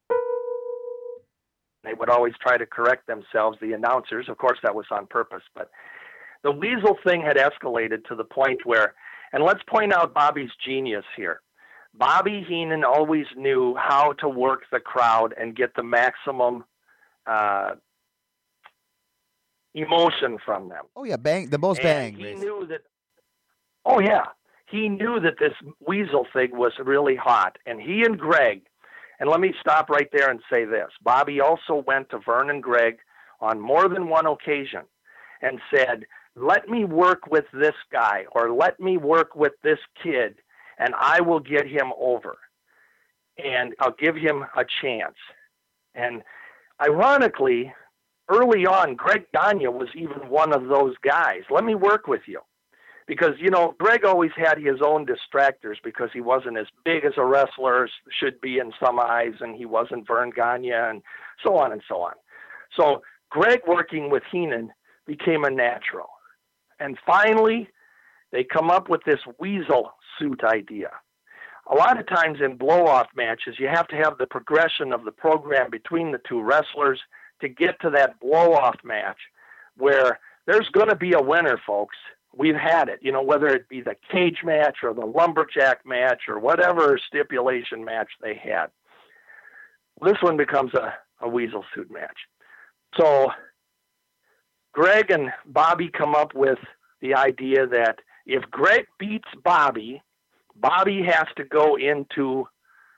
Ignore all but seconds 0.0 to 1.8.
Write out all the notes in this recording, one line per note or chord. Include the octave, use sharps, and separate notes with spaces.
A#4 B4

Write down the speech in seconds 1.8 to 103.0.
They would always try to correct themselves, the announcers. Of course, that was on purpose. But the Weasel thing had escalated to the point where, and let's point out Bobby's genius here. Bobby Heenan always knew how to work the crowd and get the maximum uh, emotion from them. Oh yeah, bang the most and bang. He knew that. Oh yeah, he knew that this weasel thing was really hot, and he and Greg. And let me stop right there and say this: Bobby also went to Verne and Greg on more than one occasion and said, "Let me work with this guy, or let me work with this kid." And I will get him over and I'll give him a chance. And ironically, early on, Greg Gagne was even one of those guys. Let me work with you. Because, you know, Greg always had his own distractors because he wasn't as big as a wrestler should be in some eyes, and he wasn't Verne Gagne, and so on and so on. So Greg working with Heenan became a natural. And finally, they come up with this weasel suit idea. A lot of times in blow off matches, you have to have the progression of the program between the two wrestlers to get to that blow off match where there's going to be a winner, folks. We've had it, you know, whether it be the cage match or the lumberjack match or whatever stipulation match they had. This one becomes a, a weasel suit match. So Greg and Bobby come up with the idea that if Greg beats Bobby, Bobby has to go into